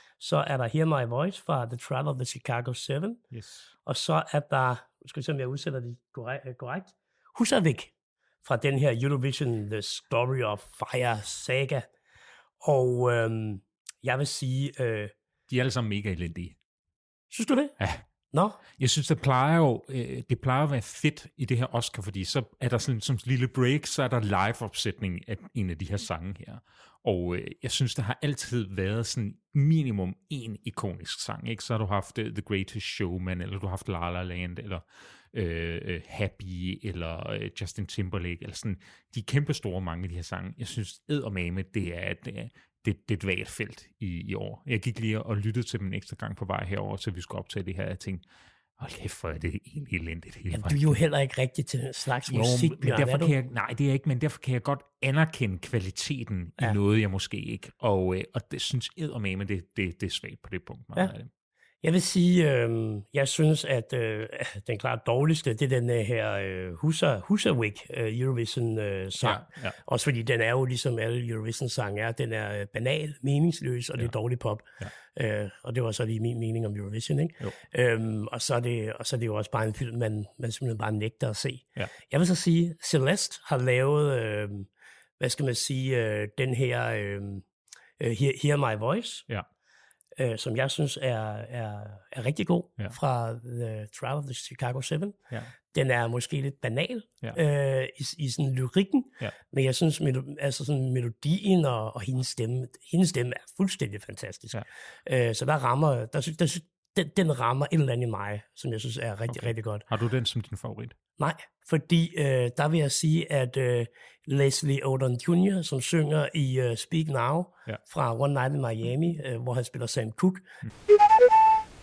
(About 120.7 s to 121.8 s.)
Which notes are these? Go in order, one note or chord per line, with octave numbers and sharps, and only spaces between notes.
G#4
G#5
A5
B4
A5